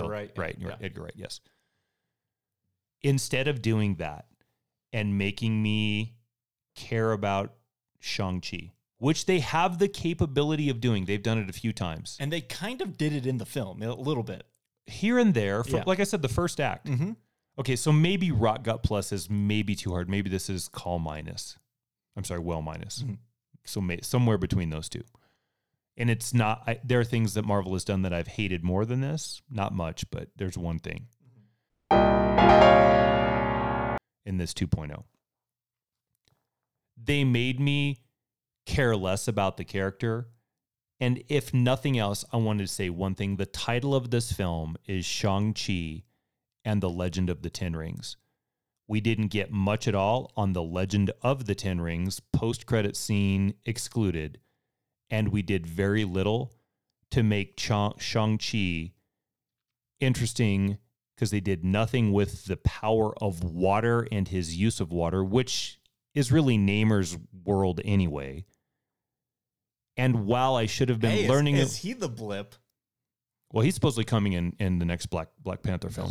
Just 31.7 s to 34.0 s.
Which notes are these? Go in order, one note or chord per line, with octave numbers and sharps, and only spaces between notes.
C2 A#2 G3 D#5 G5
C2 A#2 G3 F5 G#5
D#5 G5
C#5 F5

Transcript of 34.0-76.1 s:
in this 2.0. They made me care less about the character. And if nothing else, I wanted to say one thing. The title of this film is Shang-Chi and the Legend of the Ten Rings. We didn't get much at all on the Legend of the Ten Rings, post credit scene excluded. And we did very little to make Shang-Chi interesting because they did nothing with the power of water and his use of water, which is really Namor's world anyway. And while I should have been Hey, learning, is, he the blip? well, he's supposedly coming in in the next Black Black Panther film.